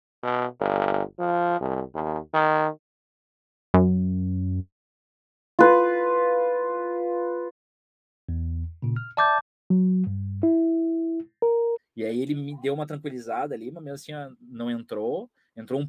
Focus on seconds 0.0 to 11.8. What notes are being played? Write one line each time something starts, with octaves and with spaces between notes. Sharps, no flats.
B2
G1
F3
C2
D#2
D#3
F#2
F4 B4
E2
A#2 C#3
F6
D5 E5 A5 D6 G6 A6
F#3
G2
E4
A#4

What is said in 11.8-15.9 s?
e aí ele me deu uma tranquilizada ali, mas mesmo assim não entrou, entrou um